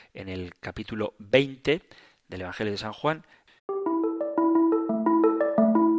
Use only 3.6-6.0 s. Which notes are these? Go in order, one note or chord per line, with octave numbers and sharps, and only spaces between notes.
G4
E4
A4
D5
E4
E4
A4
A3
E4
A4
D5
A3
E4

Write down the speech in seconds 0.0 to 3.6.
en el capítulo 20 del Evangelio de San Juan